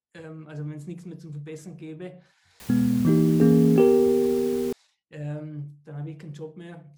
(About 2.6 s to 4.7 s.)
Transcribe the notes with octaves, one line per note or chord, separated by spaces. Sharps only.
B2 G#3 B3
E3 A#3 D#4 G4
E3 A#3 C#4 G#4
B3 G4 A#4